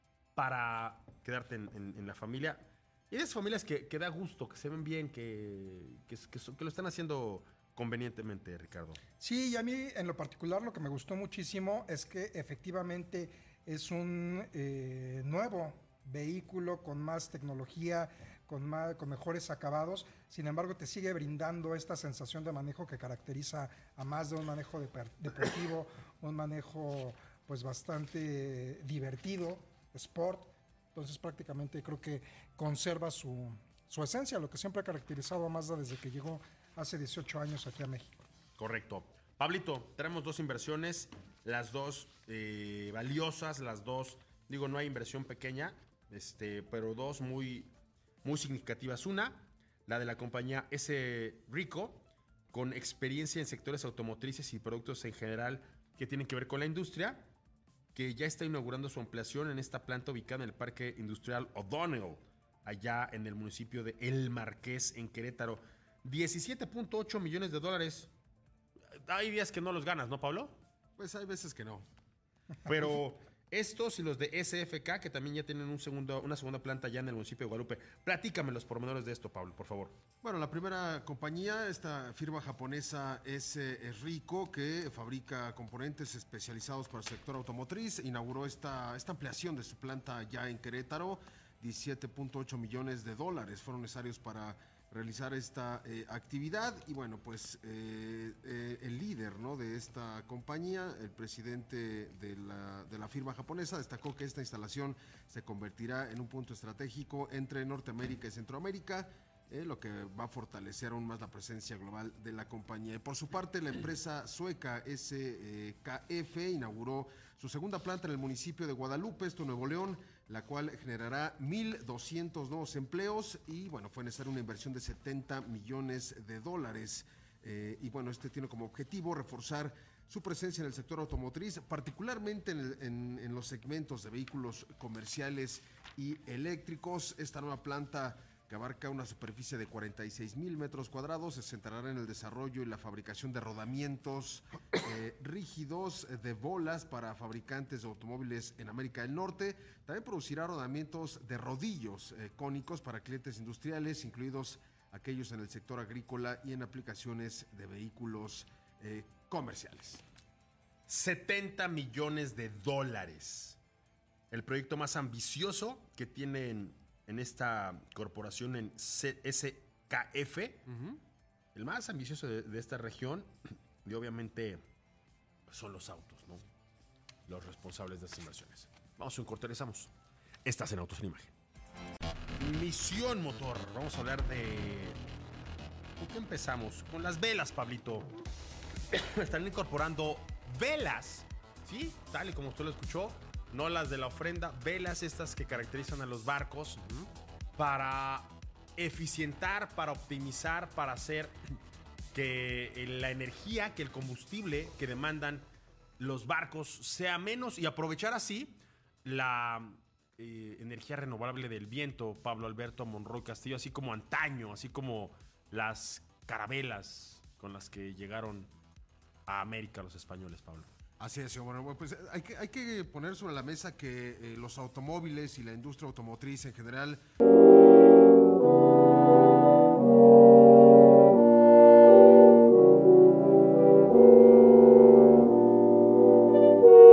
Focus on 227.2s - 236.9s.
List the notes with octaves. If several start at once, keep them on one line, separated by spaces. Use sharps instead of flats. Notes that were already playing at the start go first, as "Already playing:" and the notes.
Already playing: G2 F#3 A#3 C#4
E4 G4
C#3 E3 B3 D4 G4 B4
G4 B4
B4 D5
C#3 G3 A#3
A#2 A#3 D4
G4 B4
C#3 E3 G3 F#4 A#4
F#4
E4 G4
G4 B4
D2 D3 A#3 G4 B4
A#2 G3 B3 D4
G4 B4
B4 D5
G2 F#4 A#4